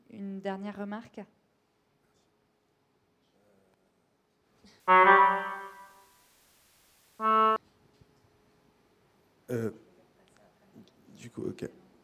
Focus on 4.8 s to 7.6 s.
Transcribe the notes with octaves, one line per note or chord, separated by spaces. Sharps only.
F#3
G3
A3